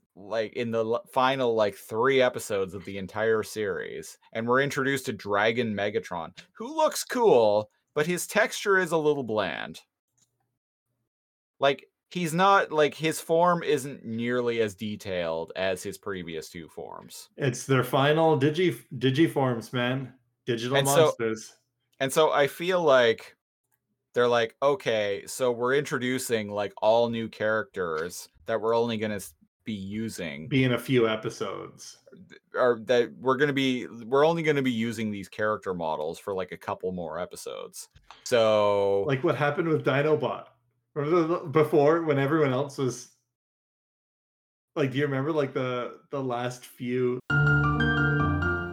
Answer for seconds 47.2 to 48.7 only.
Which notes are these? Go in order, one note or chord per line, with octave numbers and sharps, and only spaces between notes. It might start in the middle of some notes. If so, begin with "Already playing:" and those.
D2 F6
F6
D2
D6
A#3
G6
D3 F6
F2 D6
F3 F6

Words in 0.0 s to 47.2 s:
like in the final like three episodes of the entire series and we're introduced to dragon megatron who looks cool but his texture is a little bland like he's not like his form isn't nearly as detailed as his previous two forms It's their final digi digiforms, man. Digital And so- monsters. and so i feel like they're like okay so we're introducing like all new characters that we're only going to be using Be in a few episodes. or that we're going to be we're only going to be using these character models for like a couple more episodes so Like what happened with Dinobot. Before when everyone else was like, do you remember like the the last few